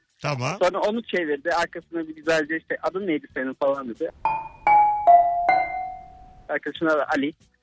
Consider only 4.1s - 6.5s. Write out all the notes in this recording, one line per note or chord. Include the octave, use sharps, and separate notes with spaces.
A5
G#5
F5
F#5